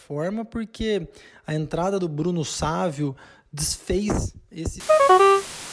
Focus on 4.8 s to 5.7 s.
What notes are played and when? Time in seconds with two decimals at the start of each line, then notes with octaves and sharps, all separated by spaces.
4.90 D#5
4.99 C#5
5.09 F#4
5.19 G4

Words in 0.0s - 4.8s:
forma, porque a entrada do Bruno Sávio desfez esse